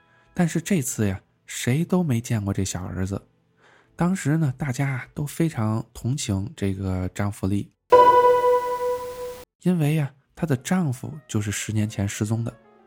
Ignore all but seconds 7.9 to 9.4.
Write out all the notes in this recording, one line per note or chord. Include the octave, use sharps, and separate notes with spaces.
B4